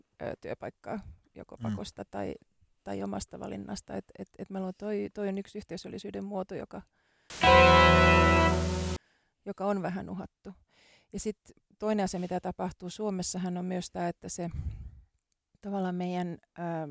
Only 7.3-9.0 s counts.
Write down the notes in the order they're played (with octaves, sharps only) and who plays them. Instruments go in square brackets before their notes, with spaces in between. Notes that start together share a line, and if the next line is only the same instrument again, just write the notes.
[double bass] E2 F#3 [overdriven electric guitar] E4 B4 [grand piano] C5 F#5 [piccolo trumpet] E5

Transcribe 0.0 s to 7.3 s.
ö, työpaikkaa joko mm. pakosta mm. tai, tai omasta valinnasta. Et, et, et meillä on toi, toi on yksi yhteisöllisyyden muoto, joka,